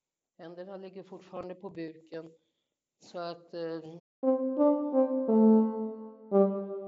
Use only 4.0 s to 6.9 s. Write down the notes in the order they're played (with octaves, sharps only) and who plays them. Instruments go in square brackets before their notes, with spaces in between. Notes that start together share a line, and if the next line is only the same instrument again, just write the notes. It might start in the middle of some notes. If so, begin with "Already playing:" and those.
[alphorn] C4
D4
C4
A3
G3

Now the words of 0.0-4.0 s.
Händerna ligger fortfarande på buken. Så att, eh,